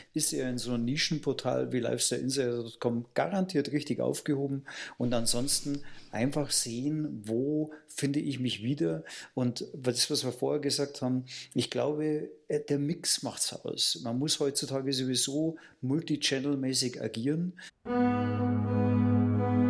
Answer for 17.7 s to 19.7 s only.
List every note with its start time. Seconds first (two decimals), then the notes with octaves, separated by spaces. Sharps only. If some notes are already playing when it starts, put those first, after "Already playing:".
17.89 G#2 B3
18.63 B3
19.35 B3